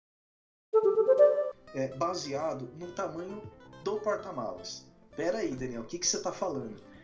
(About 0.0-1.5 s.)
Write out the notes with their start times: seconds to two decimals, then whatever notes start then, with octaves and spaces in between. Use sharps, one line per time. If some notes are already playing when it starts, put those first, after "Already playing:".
0.73 A4
0.84 G4
0.96 A4
1.07 C5
1.18 D5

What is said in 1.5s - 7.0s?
é, baseado no tamanho do porta-malas. Pera aí, Daniel, o que, que você está falando?